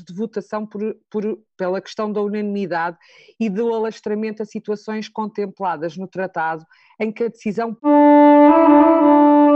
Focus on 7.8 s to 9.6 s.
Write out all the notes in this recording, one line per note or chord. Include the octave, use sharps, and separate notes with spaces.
D4
E4
D4
E4
D4